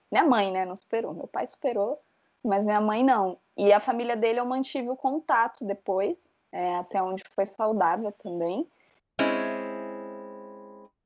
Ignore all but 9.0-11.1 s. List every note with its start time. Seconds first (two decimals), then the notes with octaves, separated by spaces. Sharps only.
9.19 G#3 C4 C#4 E4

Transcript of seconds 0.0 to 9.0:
minha mãe, né, não superou. Meu pai superou, mas minha mãe não. E a família dele eu mantive o contato depois, é, até onde foi saudável também.